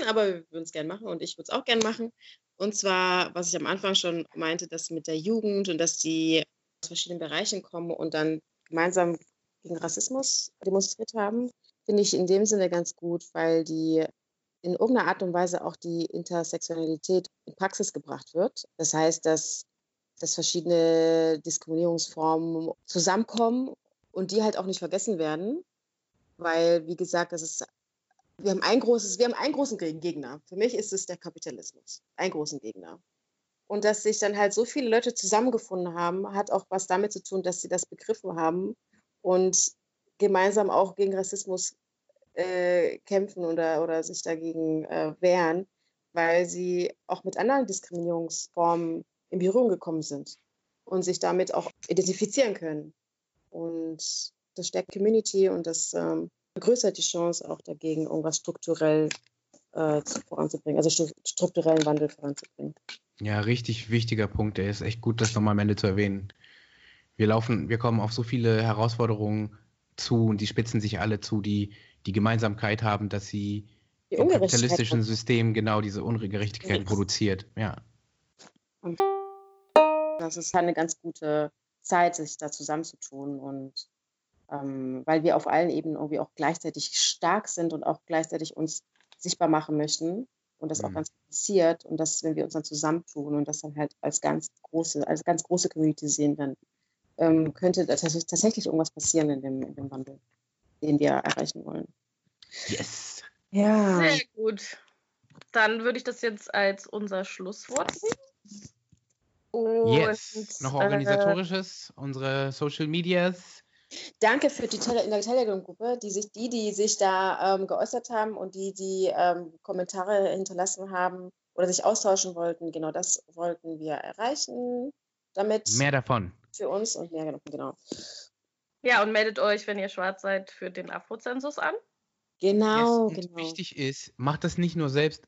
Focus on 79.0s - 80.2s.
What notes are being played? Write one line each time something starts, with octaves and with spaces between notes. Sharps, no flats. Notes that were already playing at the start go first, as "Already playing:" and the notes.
Already playing: G4
D#4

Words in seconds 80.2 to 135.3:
das ist eine ganz gute Zeit, sich da zusammenzutun und ähm, weil wir auf allen Ebenen irgendwie auch gleichzeitig stark sind und auch gleichzeitig uns sichtbar machen möchten und das mhm. auch ganz passiert und das, wenn wir uns dann zusammentun und das dann halt als ganz große, als ganz große Community sehen, dann ähm, könnte tatsächlich irgendwas passieren in dem, in dem Wandel, den wir erreichen wollen. Yes. Ja. Sehr gut. Dann würde ich das jetzt als unser Schlusswort sehen. yes. Noch organisatorisches, äh, unsere Social Medias, Danke für die Tele in der Telegram-Gruppe, die sich, die, die sich da ähm, geäußert haben und die, die ähm, Kommentare hinterlassen haben oder sich austauschen wollten. Genau das wollten wir erreichen. Damit Mehr davon. für uns und mehr genau. Ja, und meldet euch, wenn ihr schwarz seid, für den Afrozensus an. Genau, yes, und genau. wichtig ist, macht das nicht nur selbst,